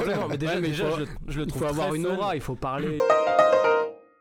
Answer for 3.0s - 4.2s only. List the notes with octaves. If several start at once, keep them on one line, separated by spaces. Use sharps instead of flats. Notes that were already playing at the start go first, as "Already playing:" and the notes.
Already playing: A#4 C5
D#5
F5
D#5
C5
A#4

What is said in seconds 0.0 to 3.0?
mais déjà, déjà, je, le- le Il trouve faut avoir une aura, il faut parler,